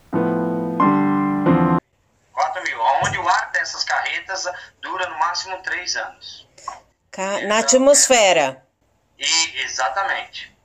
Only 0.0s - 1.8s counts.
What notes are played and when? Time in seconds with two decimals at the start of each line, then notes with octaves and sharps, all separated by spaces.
0.13 A2 F3 B3
0.80 D3 G3 D4 C6
1.46 E2 D3 F3 C4